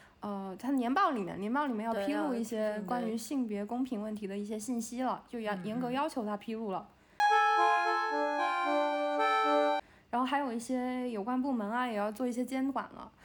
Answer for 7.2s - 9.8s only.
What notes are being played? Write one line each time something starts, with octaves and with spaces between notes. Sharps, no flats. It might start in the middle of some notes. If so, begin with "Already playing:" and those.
Already playing: G#5
A4
F4
A4
D4
F4 G5
D4
D4
A4 G5
D4